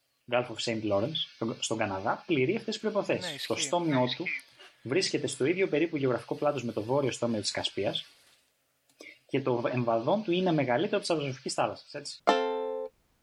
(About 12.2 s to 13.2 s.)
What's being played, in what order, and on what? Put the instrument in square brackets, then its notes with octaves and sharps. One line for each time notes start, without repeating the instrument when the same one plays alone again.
[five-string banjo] C4 A4 F5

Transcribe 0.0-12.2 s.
Gulf of St. Lawrence, στον Καναδά, πληρεί αυτές τις προποθέσει. Ναι, το στόμιο του βρίσκεται στο ίδιο περίπου γεωγραφικό πλάτος με το βόρειο στόμιο της Κασπίας και το εμβαδόν του είναι μεγαλύτερο από τη Αζωφική θάλασσας.